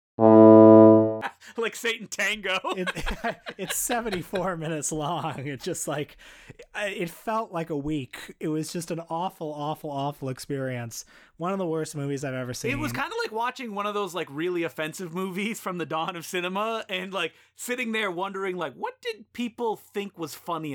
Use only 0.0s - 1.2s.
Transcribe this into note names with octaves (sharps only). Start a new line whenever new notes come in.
A2